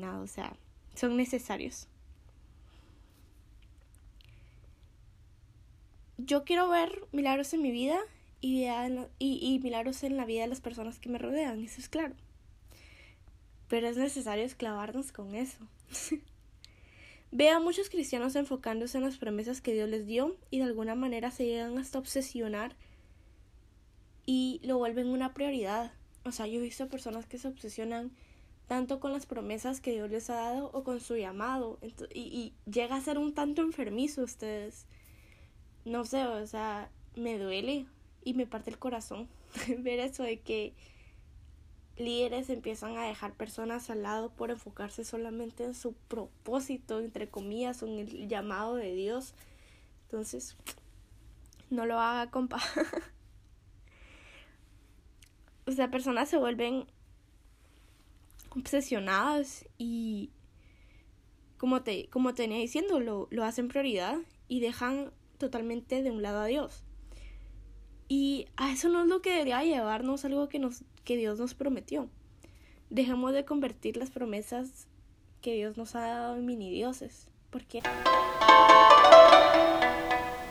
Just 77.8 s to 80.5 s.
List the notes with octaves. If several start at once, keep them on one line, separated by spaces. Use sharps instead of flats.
B2
C5 E5
B2
A3
A4 C5
A3 A4 C5
B4 D5
B2
F#5
C5 E5
B2 E5
D5 F#5
E3
B3
B3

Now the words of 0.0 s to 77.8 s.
nada, o sea, son necesarios. Yo quiero ver milagros en mi vida y, y, milagros en la vida de las personas que me rodean, eso es claro. Pero es necesario esclavarnos con eso. Ve a muchos cristianos enfocándose en las promesas que Dios les dio y de alguna manera se llegan hasta obsesionar y lo vuelven una prioridad. O sea, yo he visto personas que se obsesionan tanto con las promesas que Dios les ha dado o con su llamado y, y llega a ser un tanto enfermizo ustedes. No sé, o sea, me duele y me parte el corazón ver eso de que líderes empiezan a dejar personas al lado por enfocarse solamente en su propósito, entre comillas, en el llamado de Dios. Entonces, no lo haga, compa. o sea, personas se vuelven obsesionadas y como te, como tenía diciendo, lo, lo hacen prioridad y dejan totalmente de un lado a Dios. Y a eso no es lo que debería llevarnos, algo que, nos, que Dios nos prometió. Dejemos de convertir las promesas que Dios nos ha dado en mini dioses, porque